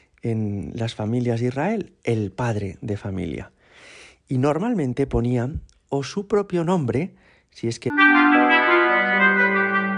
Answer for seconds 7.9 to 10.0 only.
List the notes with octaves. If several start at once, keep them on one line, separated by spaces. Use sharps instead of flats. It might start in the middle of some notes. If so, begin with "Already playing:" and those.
Already playing: D4
G4
B3
F4
B2 E4
E4
B3
F4
G3
G3
C5
A2 B4
G4
G3
G4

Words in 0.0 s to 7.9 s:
en las familias de Israel? El padre de familia. Y normalmente ponía o su propio nombre, si es que